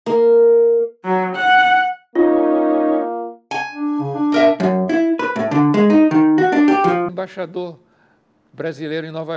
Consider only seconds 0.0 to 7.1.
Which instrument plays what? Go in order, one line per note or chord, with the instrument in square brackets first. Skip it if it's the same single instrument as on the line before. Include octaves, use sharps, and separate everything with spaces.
[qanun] A#3
[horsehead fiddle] F#3
F#5
[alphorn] A#3 [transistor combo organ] C#4 D#4 [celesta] F4
[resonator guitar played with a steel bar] G#5
[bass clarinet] D4
C#3
D4
[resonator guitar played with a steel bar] B2 A#4 E5
[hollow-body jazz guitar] F#2
E4
B4
A2
D3
G#3
D#4
D#3
F#4
D4
G4
F3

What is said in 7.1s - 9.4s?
embaixador brasileiro em Nova